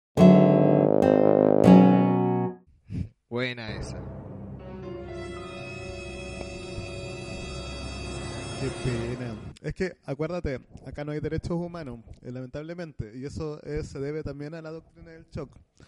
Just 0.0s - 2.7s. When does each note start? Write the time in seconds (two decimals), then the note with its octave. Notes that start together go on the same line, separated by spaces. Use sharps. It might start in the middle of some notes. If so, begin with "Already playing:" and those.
0.17 G#1 D3 F#3 E5
1.02 C4
1.64 B2 F#3 C#4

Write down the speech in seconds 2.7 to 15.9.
Buena esa. Qué pena. Es que, acuérdate, acá no hay derechos humanos, eh, lamentablemente, y eso eh, se debe también a la doctrina del shock.